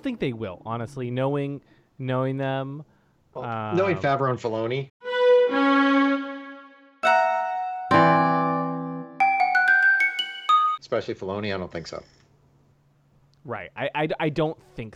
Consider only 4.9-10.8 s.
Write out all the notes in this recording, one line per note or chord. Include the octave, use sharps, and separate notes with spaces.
B4
C#4
E5 F#5 A#5
E3 C4 D5
G5
F#5
F#6
G6
G6
C#7
F#7
D#6